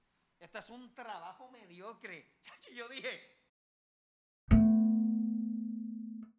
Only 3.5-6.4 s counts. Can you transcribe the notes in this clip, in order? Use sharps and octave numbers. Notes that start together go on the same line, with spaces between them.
A3 B3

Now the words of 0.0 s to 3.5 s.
Esto es un trabajo mediocre. Yo dije,